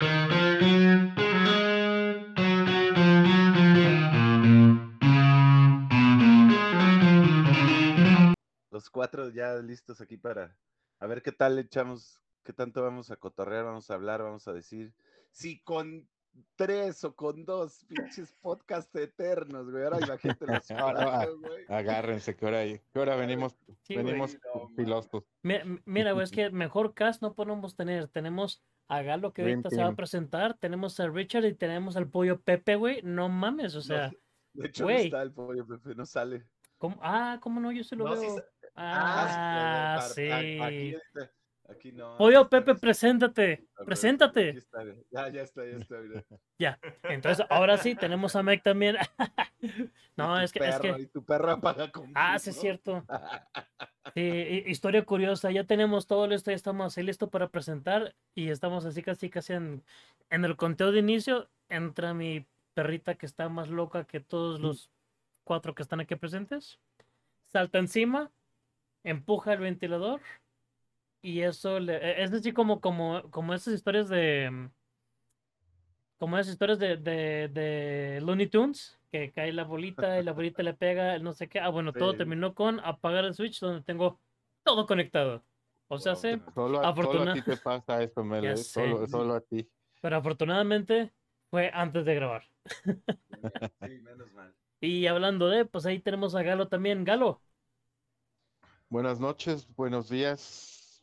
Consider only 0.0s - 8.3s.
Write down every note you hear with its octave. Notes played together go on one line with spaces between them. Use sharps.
D#3
F3
F#3
G#3
F#3
G#3
F#3
F#3
F3
F#3
F3
F3
D#3
A#2
A#2
C#3
B2
A#2
G#3
F3
F#3
F3
D#3
C#3
D#3
C#3
D#3
F3
F#3
F3